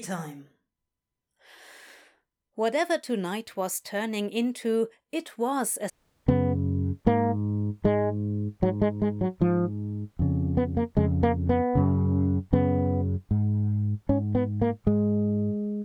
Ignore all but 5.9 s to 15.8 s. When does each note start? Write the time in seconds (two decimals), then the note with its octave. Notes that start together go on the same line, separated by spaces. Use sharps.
6.28 F#2 C#3 B3
7.06 G#2 A#3
7.84 G#2 G#3
8.62 G#2 F#3
8.82 G#3
9.02 G#3
9.21 F#3
9.41 G#2 F3
10.19 F2 C#3
10.57 B3
10.77 A#3
10.97 F2 C#3 G#3
11.23 A#3
11.49 B3
11.75 F#2 C#3
12.53 F#2 C#3 B3
13.31 G#2
14.09 G#2 C#4
14.35 B3
14.62 A#3
14.86 G#2 G#3